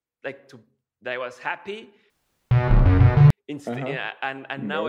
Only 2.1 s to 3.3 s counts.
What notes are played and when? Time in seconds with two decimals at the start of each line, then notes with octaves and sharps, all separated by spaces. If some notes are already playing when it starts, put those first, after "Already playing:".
2.51 B2
2.70 D1
2.85 F#2
3.00 B2
3.17 D3